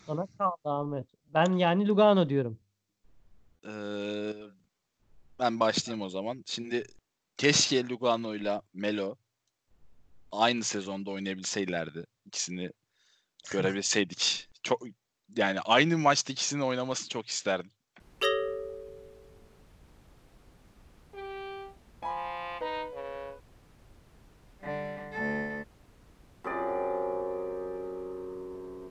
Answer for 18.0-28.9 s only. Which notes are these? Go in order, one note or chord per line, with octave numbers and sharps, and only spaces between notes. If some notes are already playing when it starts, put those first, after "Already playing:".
G4 A4 C#5 D#6 A#6 G7
G4
F3 G#5 B5
D#4 B4
C#3
D3 G3
D2 A4
F#2 C3 G#4 D5